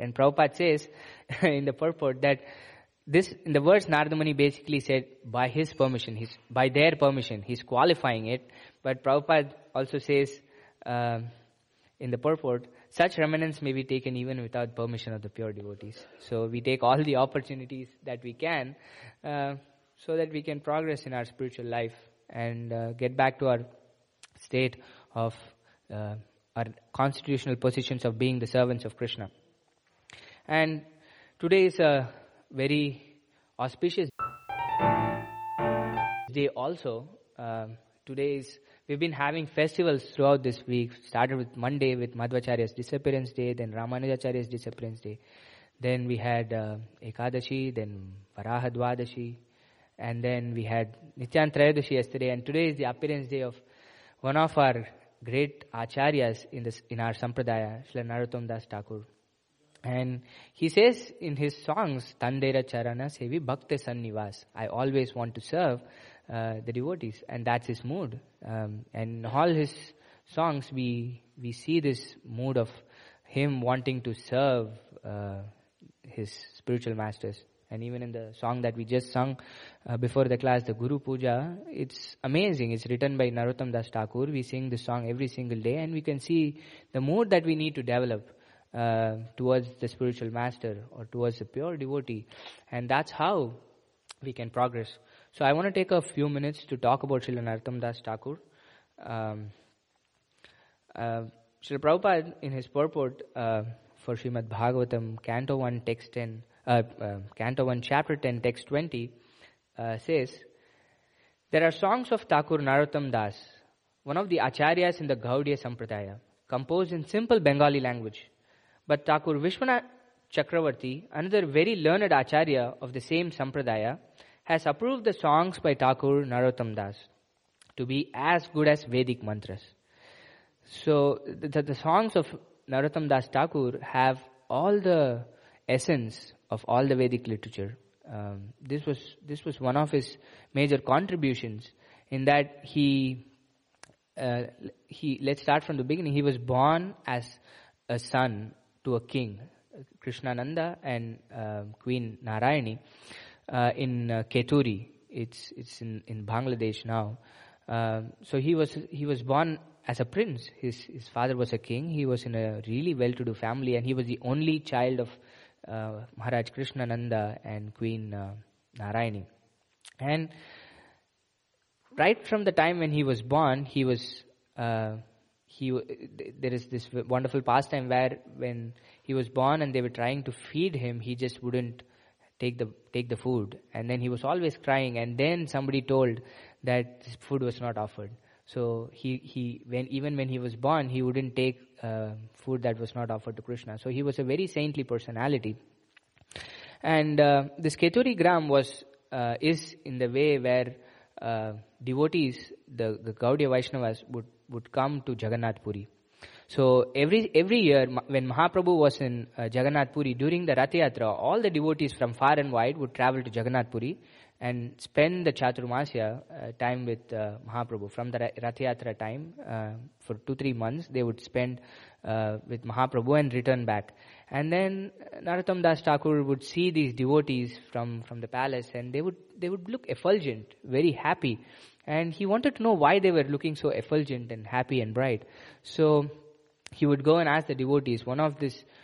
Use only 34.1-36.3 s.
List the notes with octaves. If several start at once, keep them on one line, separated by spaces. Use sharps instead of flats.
E6
G5
A#5
A5
A#1 A2 E3 G3 A5
A#1 A#2 A3
A5
G5